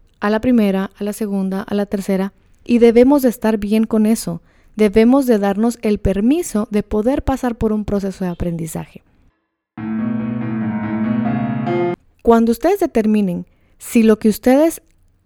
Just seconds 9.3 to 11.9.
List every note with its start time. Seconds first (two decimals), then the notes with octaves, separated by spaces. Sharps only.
9.78 A2
9.99 B2
10.20 B2
10.41 A2
10.61 G#2
10.83 A2
11.04 B2
11.25 C#3
11.67 F3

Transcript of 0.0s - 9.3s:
a la primera, a la segunda, a la tercera, y debemos de estar bien con eso. Debemos de darnos el permiso de poder pasar por un proceso de aprendizaje.